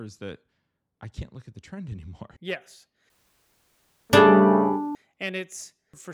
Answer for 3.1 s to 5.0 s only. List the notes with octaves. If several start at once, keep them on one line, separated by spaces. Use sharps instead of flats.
G2 C#3 G3 A3 D4 G#4 A4